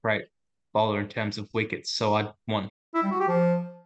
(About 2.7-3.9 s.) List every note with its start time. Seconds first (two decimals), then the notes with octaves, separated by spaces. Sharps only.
2.95 E4
3.03 G3
3.12 F#4
3.20 G4
3.28 F3